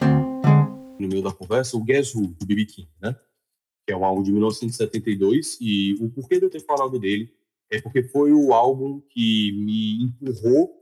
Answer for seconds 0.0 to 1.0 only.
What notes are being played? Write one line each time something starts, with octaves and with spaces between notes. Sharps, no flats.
D2 C4
D3 G#3